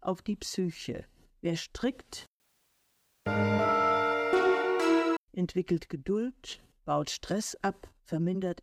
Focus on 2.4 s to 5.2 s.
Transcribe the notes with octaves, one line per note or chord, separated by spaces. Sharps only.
G#2 G#3 D4 A#4 F5
A#4 E5
F#4
E4 E6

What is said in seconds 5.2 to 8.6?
entwickelt Geduld, baut Stress ab, vermindert